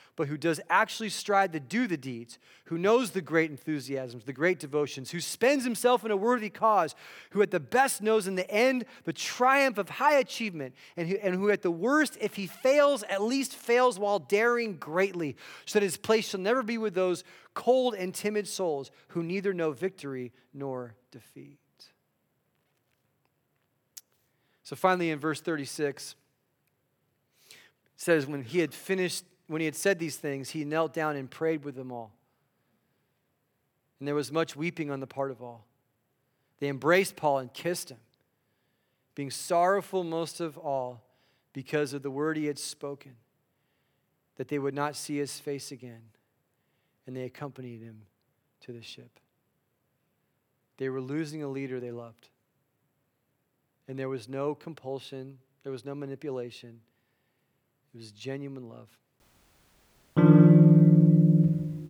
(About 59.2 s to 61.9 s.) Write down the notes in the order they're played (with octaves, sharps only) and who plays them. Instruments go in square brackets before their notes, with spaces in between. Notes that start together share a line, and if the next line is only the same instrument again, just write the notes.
[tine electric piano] D#3 F3 D4